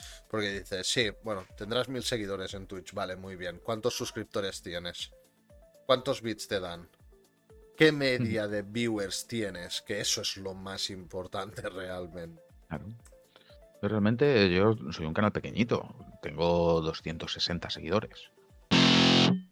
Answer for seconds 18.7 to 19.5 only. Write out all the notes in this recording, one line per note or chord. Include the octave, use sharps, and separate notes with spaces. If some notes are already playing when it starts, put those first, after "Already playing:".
C3 F3